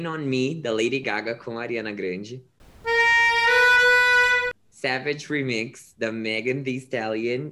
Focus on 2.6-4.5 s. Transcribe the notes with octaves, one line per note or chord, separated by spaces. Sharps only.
A#4
B4
B4